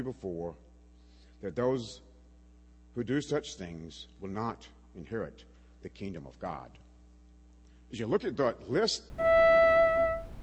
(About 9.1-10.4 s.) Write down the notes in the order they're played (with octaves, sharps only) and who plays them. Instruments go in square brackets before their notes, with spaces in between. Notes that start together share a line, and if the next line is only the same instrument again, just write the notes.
[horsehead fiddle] E5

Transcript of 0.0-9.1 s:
before, that those who do such things will not inherit the kingdom of God. As you look at that list